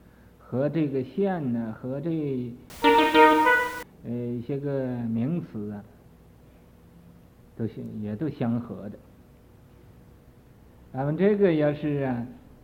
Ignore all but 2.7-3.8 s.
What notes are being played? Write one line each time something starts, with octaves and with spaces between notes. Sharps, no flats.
D4 A#4
D#4
D#4 A#4
B4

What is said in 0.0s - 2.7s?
和这个线呢，和这